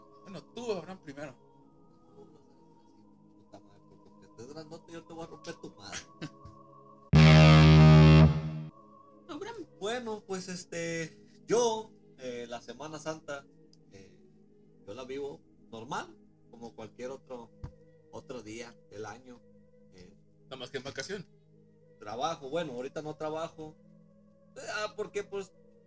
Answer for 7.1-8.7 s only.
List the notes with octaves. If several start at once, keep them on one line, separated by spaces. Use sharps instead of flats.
D#2